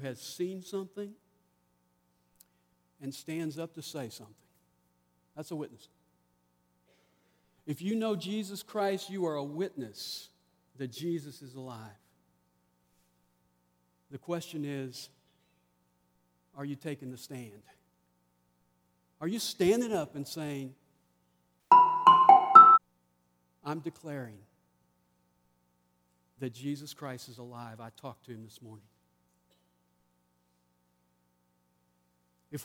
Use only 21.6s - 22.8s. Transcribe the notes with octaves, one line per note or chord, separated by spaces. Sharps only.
B5
C6
G5
E6